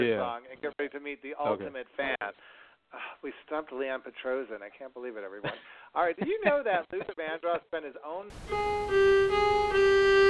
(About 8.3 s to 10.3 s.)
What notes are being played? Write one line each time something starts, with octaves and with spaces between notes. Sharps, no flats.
G#4
G4
G#4
G4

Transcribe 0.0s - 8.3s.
Yeah. song and get ready to meet the ultimate fan. Uh, we stumped Leon Petrossian. I can't believe it, everyone. All right, did you know that Luther Vandross spent his own